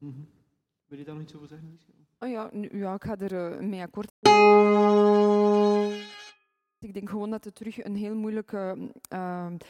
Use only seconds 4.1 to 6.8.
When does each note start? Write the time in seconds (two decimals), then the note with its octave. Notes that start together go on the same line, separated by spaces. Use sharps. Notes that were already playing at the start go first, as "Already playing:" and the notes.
4.25 G#3 G#4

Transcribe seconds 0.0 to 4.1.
Mm -hmm. Wil je daar nog iets over zeggen, Oh ja, nu, ja, ik ga er uh, mee akkoord.